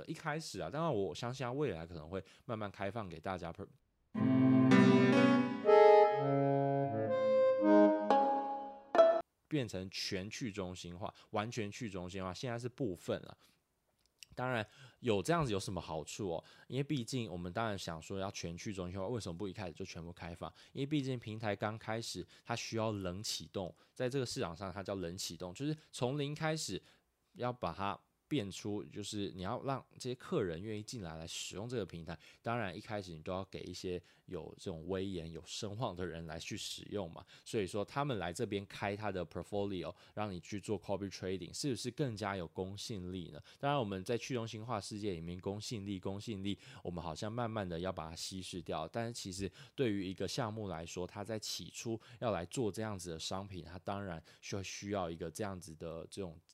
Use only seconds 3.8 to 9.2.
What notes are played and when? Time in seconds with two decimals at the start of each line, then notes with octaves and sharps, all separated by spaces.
4.15 A2 C3
4.71 G3 B3
5.12 B3 C#4
5.66 G#4 A4 D#5
6.14 C#3
6.84 A2
7.08 C5
7.61 G#3 D#4
8.10 C#4
8.95 F4 E5